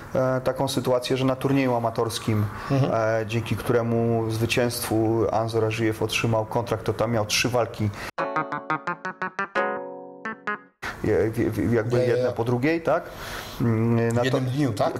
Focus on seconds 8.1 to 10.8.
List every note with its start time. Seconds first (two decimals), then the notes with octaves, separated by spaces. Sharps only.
8.18 E3 A3 C#4 F#4
8.36 D#3
8.52 D3
8.70 D#3
8.87 F3
9.05 F#3
9.22 F#3
9.39 G3
9.55 C#3 F#3 G#3 B3
10.25 A3
10.47 G#3